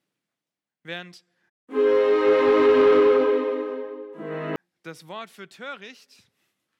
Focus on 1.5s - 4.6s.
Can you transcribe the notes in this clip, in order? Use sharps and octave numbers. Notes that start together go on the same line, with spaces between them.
C4 D#4 G#4 C5
D#3 G#3 C4 E4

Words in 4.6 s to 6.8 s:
das Wort für töricht